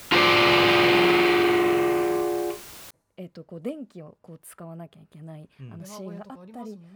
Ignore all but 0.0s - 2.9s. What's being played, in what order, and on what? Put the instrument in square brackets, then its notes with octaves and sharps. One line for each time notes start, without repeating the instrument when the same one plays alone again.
[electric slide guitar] F4 F#4 G#4 B4 C5 D5